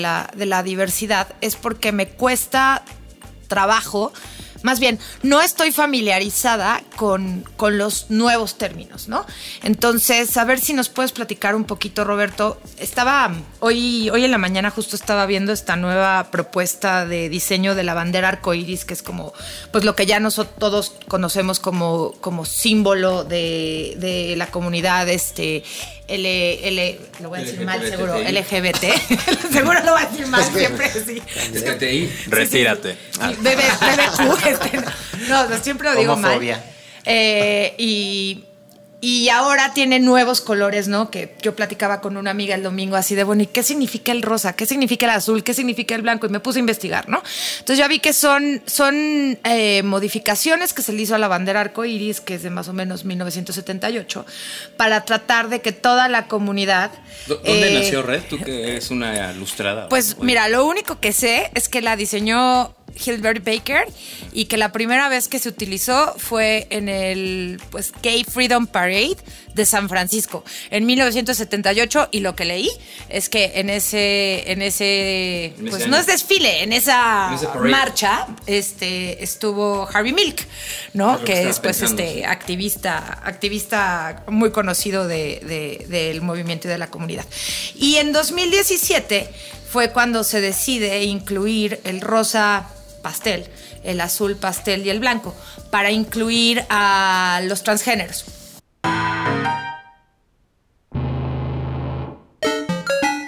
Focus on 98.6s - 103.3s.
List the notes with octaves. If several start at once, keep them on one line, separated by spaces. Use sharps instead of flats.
E2 A2
G#2 C#3 A#3
G5 A#5
D#2 C3 A3 B3
D4 A4 D#5
F3
C#5 F6
D4 G#5 B6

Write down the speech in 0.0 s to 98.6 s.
la, de la diversidad, es porque me cuesta trabajo. Más bien, no estoy familiarizada con, con los nuevos términos, ¿no? Entonces, a ver si nos puedes platicar un poquito, Roberto. Estaba, hoy, hoy en la mañana justo estaba viendo esta nueva propuesta de diseño de la bandera arcoíris, que es como, pues lo que ya nosotros todos conocemos como, como símbolo de, de la comunidad, este, L, L, lo voy a decir mal, seguro, LGBT. seguro lo voy a decir mal siempre, sí. Retírate. Sí, Bebe, bebe Q, este, no, no, siempre lo digo mal. Homofobia. Eh, y, y ahora tiene nuevos colores, ¿no? Que yo platicaba con una amiga el domingo así de, bueno, ¿y qué significa el rosa? ¿Qué significa el azul? ¿Qué significa el blanco? Y me puse a investigar, ¿no? Entonces ya vi que son, son eh, modificaciones que se le hizo a la bandera arcoíris, que es de más o menos 1978, para tratar de que toda la comunidad... ¿Dó- ¿Dónde eh, nació Red? Tú que eres una lustrada. pues mira, lo único que sé es que la diseñó Hilbert Baker y que la primera vez que se utilizó fue en el pues, Gay Freedom Parade de San Francisco en 1978 y lo que leí es que en ese en ese En pues no es desfile, en esa En marcha este estuvo Harvey Milk, ¿no? Que es pues pensando, este activista, activista muy conocido de- de- del movimiento y de la comunidad. Y en 2017 fue cuando se decide incluir el rosa pastel, el azul pastel y el blanco, para incluir a los transgéneros.